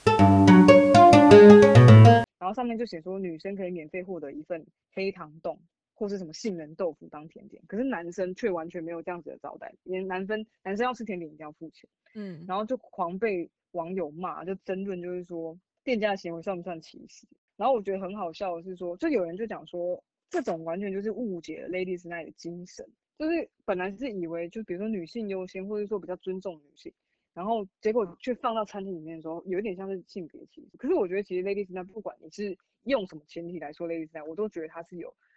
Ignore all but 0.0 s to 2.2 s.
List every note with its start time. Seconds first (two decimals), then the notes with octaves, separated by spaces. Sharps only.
0.07 A4
0.19 G2
0.48 F#3
0.68 C#5
0.94 F4
1.13 D4
1.31 G#3
1.50 G#4
1.62 C#4
1.75 B2
1.88 A2
2.05 A#3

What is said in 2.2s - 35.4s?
然后上面就写说女生可以免费获得一份黑糖冻或是什么杏仁豆腐当甜点，可是男生却完全没有这样子的招待，连男生男生要吃甜点一定要付钱，嗯，然后就狂被网友骂，就争论，就是说店家的行为算不算歧视？然后我觉得很好笑的是说，就有人就讲说，这种完全就是误解了 Ladies Night 的精神，就是本来是以为就比如说女性优先，或者说比较尊重女性，然后结果却放到餐厅里面的时候，有一点像是性别歧视。可是我觉得其实 Ladies Night 不管你是用什么前提来说 Ladies Night，我都觉得它是有